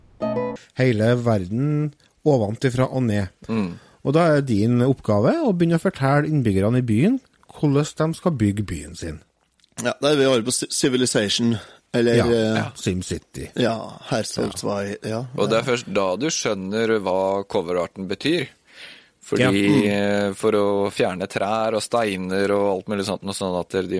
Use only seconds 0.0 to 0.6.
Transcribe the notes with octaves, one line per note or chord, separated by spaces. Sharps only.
B2 A3 C#4 D#5
B4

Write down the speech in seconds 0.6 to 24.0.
hele verden ovenfra og ned. Og da er din oppgave å begynne å fortelle innbyggerne i byen hvordan de skal bygge byen sin. Ja, Da er vi over på Civilization Eller Ja, ja. SimCity. ja Herzogzwei. Ja. Og det er først da du skjønner hva coverarten betyr. Fordi eh, for å fjerne trær og steiner og alt mulig sånt, sånn at de